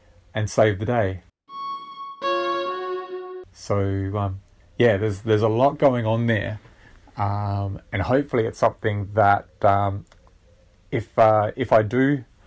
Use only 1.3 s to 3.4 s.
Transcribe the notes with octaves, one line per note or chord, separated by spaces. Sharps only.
C#6
F4 C#5
F#4